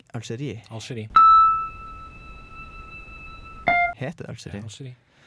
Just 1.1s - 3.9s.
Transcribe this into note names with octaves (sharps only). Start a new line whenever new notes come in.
E6
F5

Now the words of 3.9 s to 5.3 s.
Heter det Algerie? Ja, Algerie.